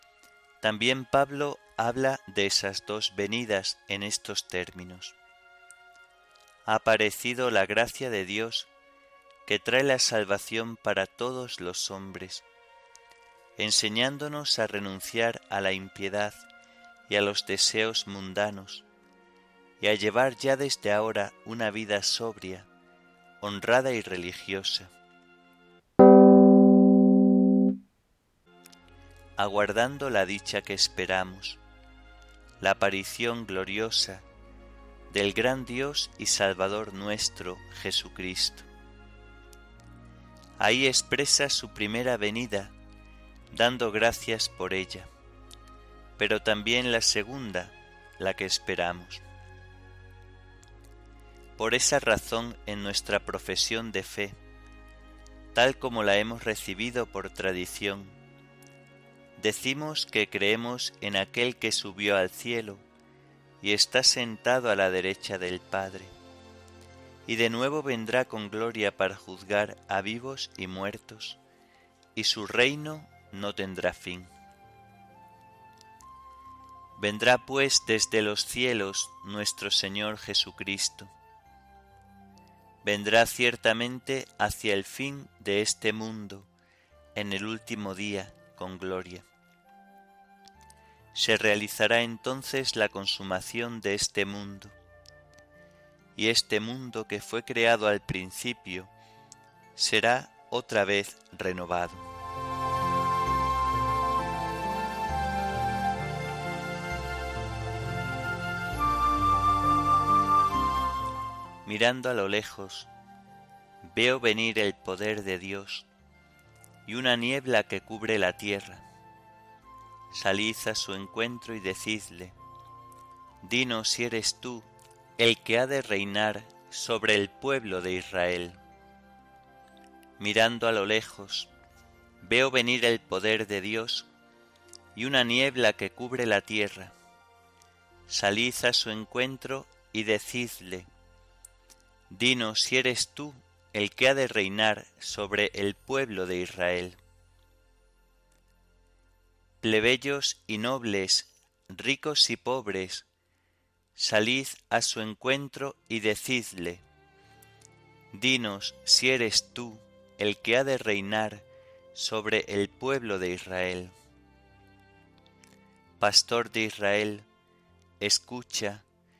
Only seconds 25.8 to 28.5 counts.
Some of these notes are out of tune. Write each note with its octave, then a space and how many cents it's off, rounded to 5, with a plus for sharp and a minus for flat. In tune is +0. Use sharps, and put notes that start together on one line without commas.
G3 +5 C4 -45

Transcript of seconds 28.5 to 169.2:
aguardando la dicha que esperamos, la aparición gloriosa del gran Dios y Salvador nuestro Jesucristo. Ahí expresa su primera venida, dando gracias por ella pero también la segunda, la que esperamos. Por esa razón en nuestra profesión de fe, tal como la hemos recibido por tradición, decimos que creemos en aquel que subió al cielo y está sentado a la derecha del Padre, y de nuevo vendrá con gloria para juzgar a vivos y muertos, y su reino no tendrá fin. Vendrá pues desde los cielos nuestro Señor Jesucristo. Vendrá ciertamente hacia el fin de este mundo, en el último día, con gloria. Se realizará entonces la consumación de este mundo. Y este mundo que fue creado al principio será otra vez renovado. Mirando a lo lejos, veo venir el poder de Dios y una niebla que cubre la tierra. Salid a su encuentro y decidle, dinos si eres tú el que ha de reinar sobre el pueblo de Israel. Mirando a lo lejos, veo venir el poder de Dios y una niebla que cubre la tierra. Salid a su encuentro y decidle, Dinos si eres tú el que ha de reinar sobre el pueblo de Israel. Plebeyos y nobles, ricos y pobres, salid a su encuentro y decidle, dinos si eres tú el que ha de reinar sobre el pueblo de Israel. Pastor de Israel, escucha,